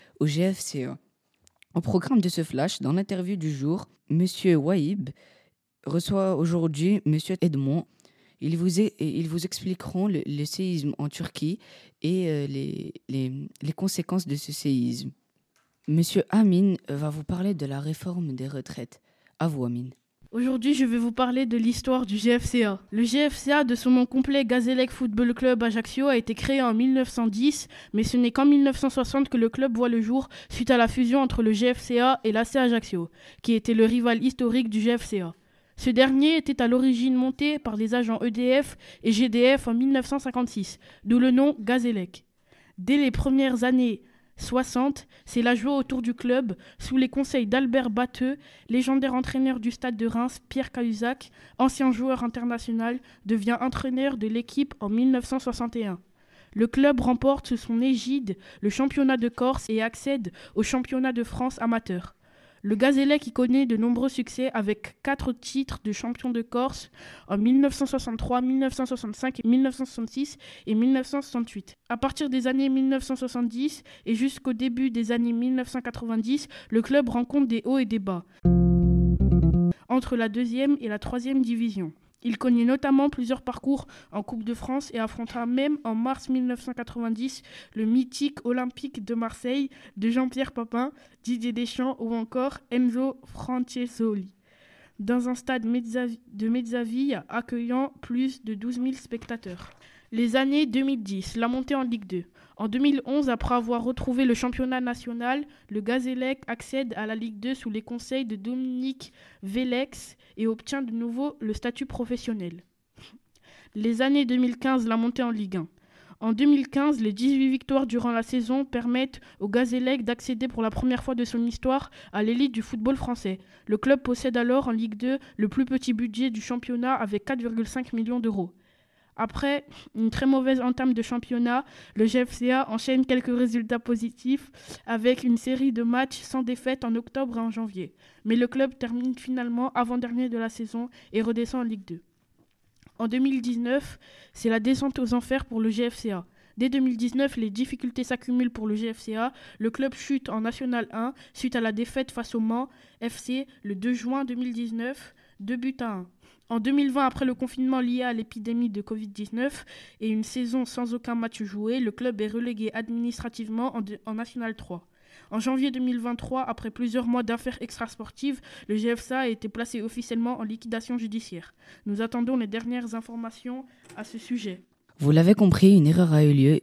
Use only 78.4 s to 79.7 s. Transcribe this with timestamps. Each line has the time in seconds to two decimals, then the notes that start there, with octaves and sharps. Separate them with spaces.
78.45 C2 F3
78.82 C2
79.20 C2 G3
79.32 F3
79.43 E3
79.53 F3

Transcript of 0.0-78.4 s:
au GFCA. Au programme de ce flash, dans l'interview du jour, Monsieur Waïb reçoit aujourd'hui Monsieur Edmond. Ils vous, expliqueront le, séisme en Turquie et euh, les conséquences de ce séisme. Monsieur Amin va vous parler de la réforme des retraites. À vous, Amin. Aujourd'hui, je vais vous parler de l'histoire du GFCA. Le GFCA, de son nom complet Gazélec Football Club Ajaccio, a été créé en 1910, mais ce n'est qu'en 1960 que le club voit le jour suite à la fusion entre le GFCA et l'AC Ajaccio, qui était le rival historique du GFCA. Ce dernier était à l'origine monté par les agents EDF et GDF en 1956, d'où le nom Gazélec. Dès les premières années 60, c'est la joie autour du club, sous les conseils d'Albert Batteux, légendaire entraîneur du stade de Reims, Pierre Cahuzac, ancien joueur international, devient entraîneur de l'équipe en 1961. Le club remporte sous son égide le championnat de Corse et accède au championnat de France amateur. Le Gazélec qui connaît de nombreux succès avec quatre titres de champion de Corse en 1963, 1965, 1966 et 1968. À partir des années 1970 et jusqu'au début des années 1990, le club rencontre des hauts et des bas